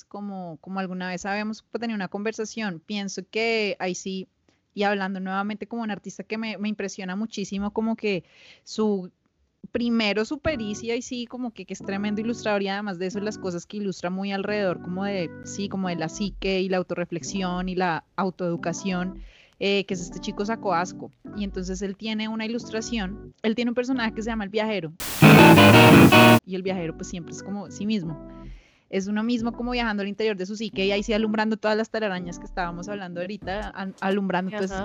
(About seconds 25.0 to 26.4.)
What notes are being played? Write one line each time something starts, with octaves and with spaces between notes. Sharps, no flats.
D#3 G#3 A3 B3 C#4
A2 E3 D4 D#4 F#4 A5
G#2 D3 D4 F4 B4
A#2 F#3 D#4 F#4 A#4
E2 G2 A#2 C#3 E3
A#2 D#4 F#4